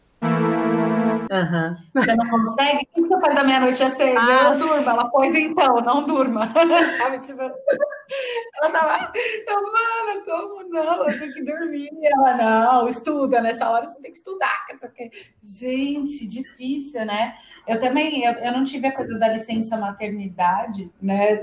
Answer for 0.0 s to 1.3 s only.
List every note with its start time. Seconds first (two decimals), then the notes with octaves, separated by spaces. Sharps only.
0.21 E3 A3 A#3 E4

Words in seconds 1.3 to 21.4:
Uhum. Você não consegue? O que, que você faz da meia-noite às seis? Ah. Eu durmo. Ela, pois então, não durma. Sabe, tipo... Ela tava, mano, como não? Eu tenho que dormir. Ela, não, estuda. Nessa hora você tem que estudar. Gente, difícil, né? Eu também, eu, eu não tive a coisa da licença maternidade, né?